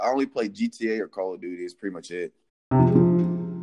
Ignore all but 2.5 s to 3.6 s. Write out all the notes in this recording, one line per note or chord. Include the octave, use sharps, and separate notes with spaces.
C3
F3
G#3
F3